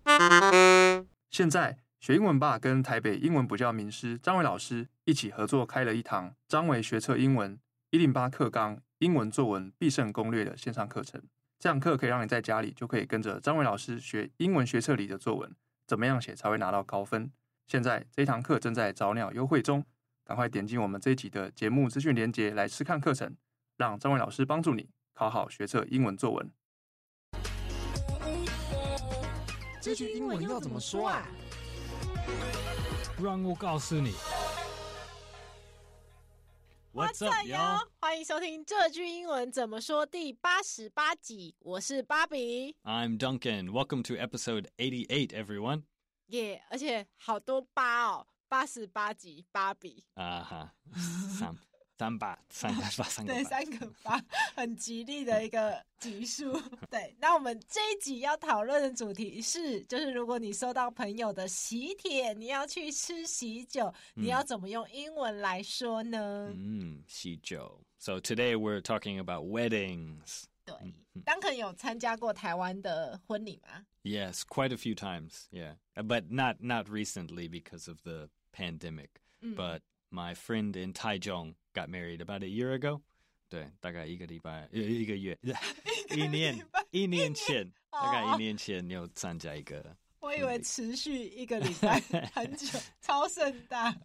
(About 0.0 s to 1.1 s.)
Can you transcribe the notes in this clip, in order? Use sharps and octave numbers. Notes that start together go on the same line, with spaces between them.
D4
F3
F3
G3
F#3